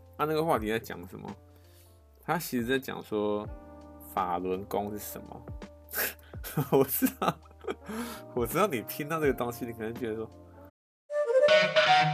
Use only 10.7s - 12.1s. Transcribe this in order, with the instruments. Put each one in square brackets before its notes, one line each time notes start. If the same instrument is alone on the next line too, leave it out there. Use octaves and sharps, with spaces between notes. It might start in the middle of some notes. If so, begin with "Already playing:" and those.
[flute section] D5
A#4
C5
D5
[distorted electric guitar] F#3 [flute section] D#5
[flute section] D#5
D#5
[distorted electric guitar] D#3 [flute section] F#5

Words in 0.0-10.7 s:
他、那个话题在讲什么？他其实在讲说法轮功是什么？我知道，我知道你听到这个东西，你可能觉得说